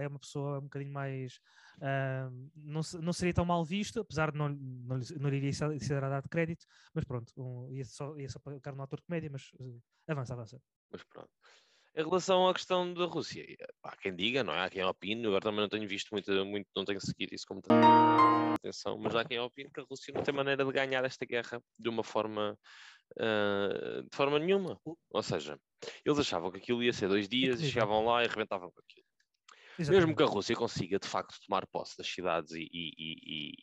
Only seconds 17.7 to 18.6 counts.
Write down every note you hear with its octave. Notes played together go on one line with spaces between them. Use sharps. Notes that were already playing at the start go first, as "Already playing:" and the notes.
Already playing: A#2 A#3 D#4
A#5
C6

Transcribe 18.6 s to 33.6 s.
atenção, mas há quem opine que a Rússia não tem maneira de ganhar esta guerra de uma forma ah, de forma nenhuma. Ou seja, eles achavam que aquilo ia ser dois dias e chegavam lá e arrebentavam com aquilo. Mesmo Exatamente. que a Rússia consiga de facto tomar posse das cidades e, e,